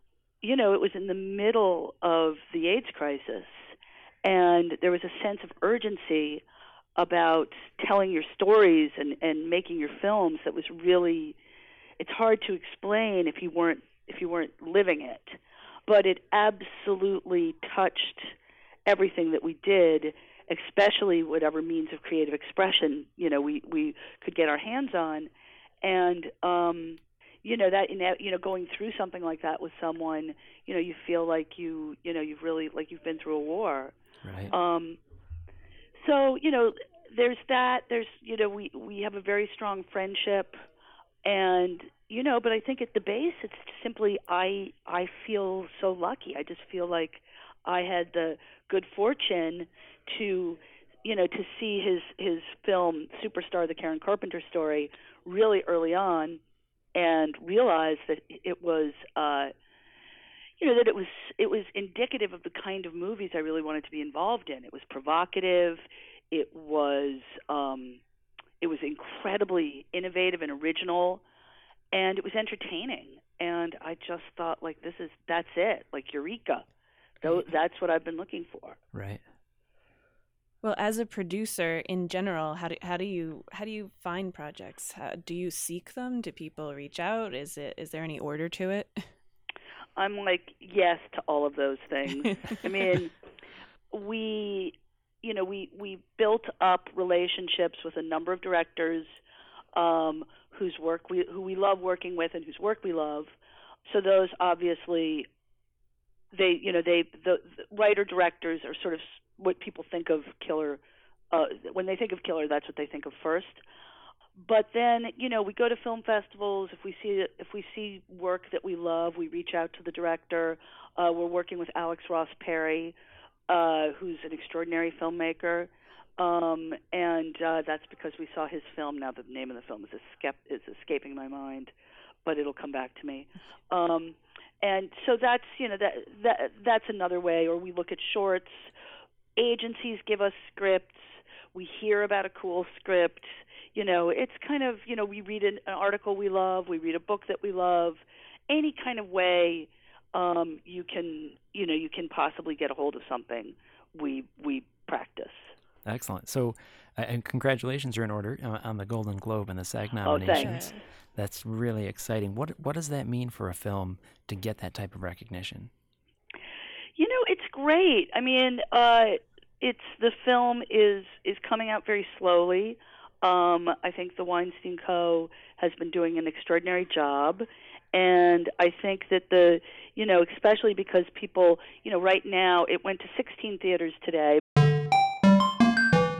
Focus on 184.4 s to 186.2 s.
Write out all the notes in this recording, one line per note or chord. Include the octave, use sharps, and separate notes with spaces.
D3
G5
G3
C6
A#3
G6
E3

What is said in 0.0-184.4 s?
you know, it was in the middle of the AIDS crisis, and there was a sense of urgency about telling your stories and and making your films that was really it's hard to explain if you weren't if you weren't living it but it absolutely touched everything that we did especially whatever means of creative expression you know we we could get our hands on. And um you know that you know going through something like that with someone you know you feel like you you know you've really like you've been through a war. Right. Um so you know there's that there's you know we we have a very strong friendship. And you know but i think at the base it's simply i i feel so lucky. I just feel like i had the good fortune to you know to see his his film superstar the karen carpenter story really early on and realized that it was uh you know that it was it was indicative of the kind of movies I really wanted to be involved in. It was provocative. It was um it was incredibly innovative and original and it was entertaining and I just thought like this is that's it like eureka. So that's what I've been looking for. Right. Well, as a producer in general, how do how do you how do you find projects? How, do you seek them? Do people reach out? Is it is there any order to it? I'm like yes to all of those things. I mean, we you know, we we built up relationships with a number of directors um, whose work we who we love working with and whose work we love. So those obviously they you know they the, the writer directors are sort of what people think of killer uh when they think of killer that's what they think of first. But then you know we go to film festivals. If we see if we see work that we love we reach out to the director. Uh we're working with Alex Ross Perry uh who's an extraordinary filmmaker. Um and uh that's because we saw his film. Now the name of the film is escape is escaping my mind but it'll come back to me. Um and so that's you know that that that's another way or we look at shorts. Agencies give us scripts. We hear about a cool script. You know it's kind of you know we read an, an article we love we read a book that we love. Any kind of way um you can you know you can possibly get a hold of something we we practice. Excellent. So, and congratulations are in order uh, on the Golden Globe and the SAG nominations. Oh, That's really exciting. What what does that mean for a film to get that type of recognition? You know, it's great. I mean, uh, it's the film is is coming out very slowly. Um, I think the Weinstein Co. has been doing an extraordinary job, And I think that the, you know, especially because people, you know, right now it went to 16 theaters today,